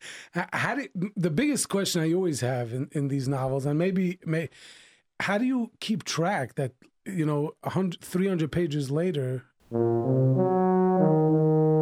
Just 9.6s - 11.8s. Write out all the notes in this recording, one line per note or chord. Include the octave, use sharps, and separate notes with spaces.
A#2
C3
F#3
D#3
D#3